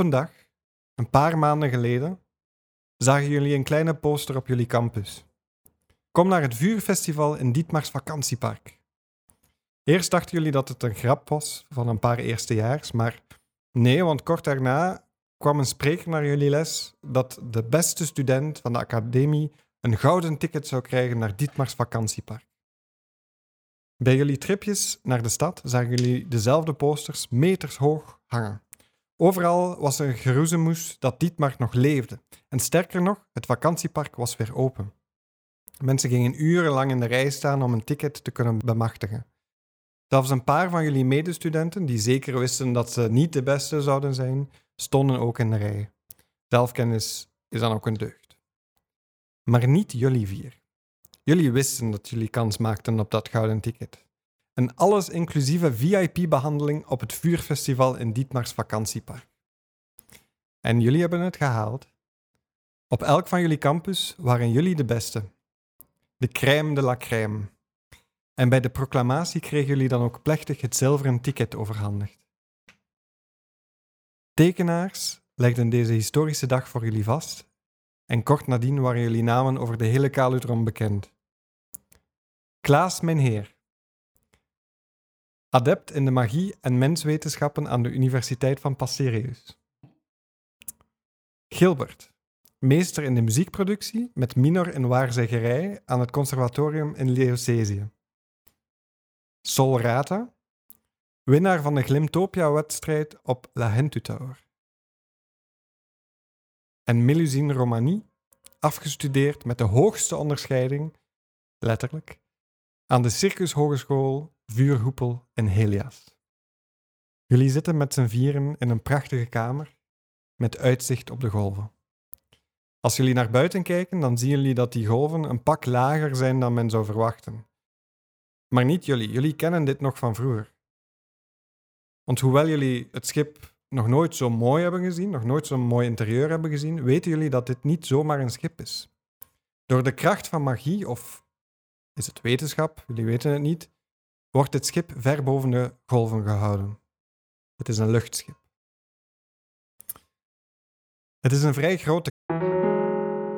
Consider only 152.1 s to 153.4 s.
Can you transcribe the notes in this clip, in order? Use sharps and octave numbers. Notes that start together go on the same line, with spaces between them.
E3
F#3
F#3
G#3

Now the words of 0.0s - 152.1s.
een dag, een paar maanden geleden, zagen jullie een kleine poster op jullie campus. Kom naar het vuurfestival in Dietmars vakantiepark. Eerst dachten jullie dat het een grap was van een paar eerstejaars, maar nee, want kort daarna kwam een spreker naar jullie les dat de beste student van de academie een gouden ticket zou krijgen naar Dietmars vakantiepark. Bij jullie tripjes naar de stad zagen jullie dezelfde posters meters hoog hangen. Overal was er geroezemoes dat Dietmar nog leefde. En sterker nog, het vakantiepark was weer open. Mensen gingen urenlang in de rij staan om een ticket te kunnen bemachtigen. Zelfs een paar van jullie medestudenten, die zeker wisten dat ze niet de beste zouden zijn, stonden ook in de rij. Zelfkennis is dan ook een deugd. Maar niet jullie vier. Jullie wisten dat jullie kans maakten op dat gouden ticket. Een alles inclusieve VIP-behandeling op het Vuurfestival in Dietmars vakantiepark. En jullie hebben het gehaald. Op elk van jullie campus waren jullie de beste. De crème de la crème. En bij de proclamatie kregen jullie dan ook plechtig het zilveren ticket overhandigd. Tekenaars legden deze historische dag voor jullie vast en kort nadien waren jullie namen over de hele Kalutron bekend. Klaas mijn heer, adept in de magie en menswetenschappen aan de Universiteit van Passerius. Gilbert, meester in de muziekproductie met minor in waarzeggerij aan het conservatorium in Leocesië. Sol Rata, winnaar van de Glimtopia-wedstrijd op La Hentu Tower. En Melusine Romani, afgestudeerd met de hoogste onderscheiding, letterlijk, aan de Circus Hogeschool Vuurhoepel in Helias. Jullie zitten met z'n vieren in een prachtige kamer met uitzicht op de golven. Als jullie naar buiten kijken, dan zien jullie dat die golven een pak lager zijn dan men zou verwachten. Maar niet jullie, jullie kennen dit nog van vroeger. Want hoewel jullie het schip nog nooit zo mooi hebben gezien, nog nooit zo'n mooi interieur hebben gezien, weten jullie dat dit niet zomaar een schip is. Door de kracht van magie, of is het wetenschap, jullie weten het niet, wordt dit schip ver boven de golven gehouden. Het is een luchtschip. Het is een vrij grote